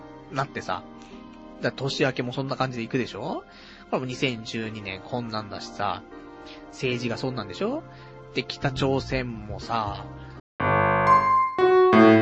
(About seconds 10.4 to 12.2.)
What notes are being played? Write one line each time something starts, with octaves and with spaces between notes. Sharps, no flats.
G1
C6
F#4
A2